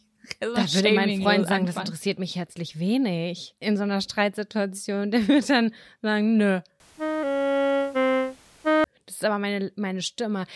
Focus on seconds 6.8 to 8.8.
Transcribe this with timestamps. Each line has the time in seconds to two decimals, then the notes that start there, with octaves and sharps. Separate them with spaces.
6.99 D#4
7.23 C#4
7.95 C4
8.66 D#4